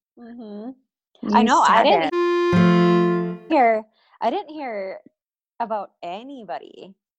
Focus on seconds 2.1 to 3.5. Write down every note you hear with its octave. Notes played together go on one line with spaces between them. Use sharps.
F4
F3 A3